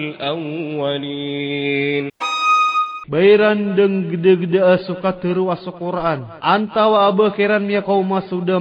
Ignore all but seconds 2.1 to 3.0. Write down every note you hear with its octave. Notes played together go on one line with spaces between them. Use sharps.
D#6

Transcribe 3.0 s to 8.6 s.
Bayran deng gede-gede asuka teru asuk Quran. Antawa aba kiran miya kau masuda